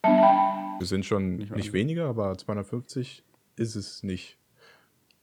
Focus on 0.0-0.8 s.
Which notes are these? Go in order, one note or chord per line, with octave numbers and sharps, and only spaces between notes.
G3 B3 D4 E5 A5
A5
G5 B5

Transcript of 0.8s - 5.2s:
Wir sind schon nicht, nicht weniger, aber 250 ist es nicht.